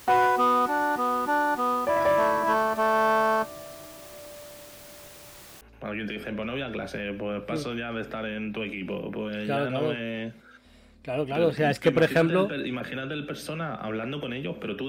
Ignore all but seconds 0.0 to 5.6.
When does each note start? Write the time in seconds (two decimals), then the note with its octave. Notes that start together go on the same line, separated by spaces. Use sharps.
0.08 F#4 B4
0.38 B3
0.68 D4
0.97 B3
1.27 D4
1.57 B3
1.87 E4 D5
1.96 E5
2.05 D5
2.17 A3
2.47 A3
2.77 A3